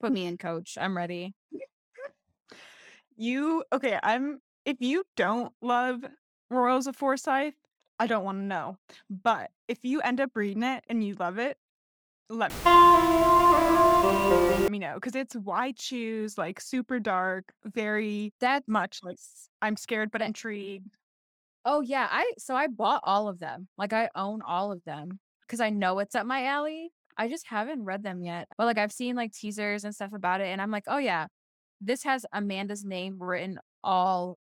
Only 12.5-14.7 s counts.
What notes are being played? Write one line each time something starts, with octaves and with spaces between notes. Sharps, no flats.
F4
E4
F4
F4
D4
E4
F4
G3
F3
G3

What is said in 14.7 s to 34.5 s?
me know because it's why choose like super dark, very That much like I'm scared but intrigued. Oh yeah, I so I bought all of them. Like I own all of them because I know it's up my alley. I just haven't read them yet. But like I've seen like teasers and stuff about it and I'm like, "Oh yeah, this has Amanda's name written all